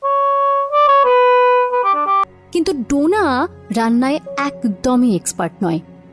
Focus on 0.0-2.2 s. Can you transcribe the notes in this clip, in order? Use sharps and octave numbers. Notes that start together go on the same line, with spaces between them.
C#5
D5
C#5
B4
B4
G4
D4
G4